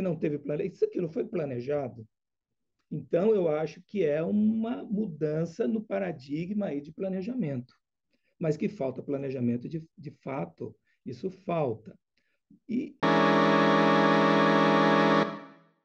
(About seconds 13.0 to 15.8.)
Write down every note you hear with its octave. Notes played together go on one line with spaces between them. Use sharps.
E3 G#3 C#4 D4 A#4